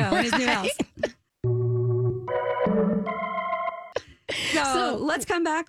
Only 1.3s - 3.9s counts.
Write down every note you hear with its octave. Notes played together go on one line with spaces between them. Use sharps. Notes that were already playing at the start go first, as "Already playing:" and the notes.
A#2 F#4
B4 C#5 D#5 F#5 B5
F#3 G#3 A4 D5
E5 F5 C6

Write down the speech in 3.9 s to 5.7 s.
So, So- let's come back.